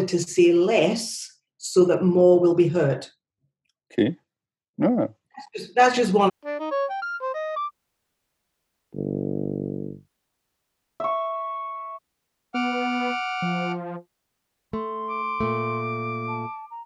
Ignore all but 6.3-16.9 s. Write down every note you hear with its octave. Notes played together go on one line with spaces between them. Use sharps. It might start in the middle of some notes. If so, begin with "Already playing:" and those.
D4
D#4
C#5
G5
F6
C5
D#5
D6
G1
E5 C#6
B3 F#5 D6 F6
F3
A3 C6
D6
A#2 A3
A5
A#5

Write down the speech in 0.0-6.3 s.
to say less so that more will be heard?" Okay. No. That's just, that's just one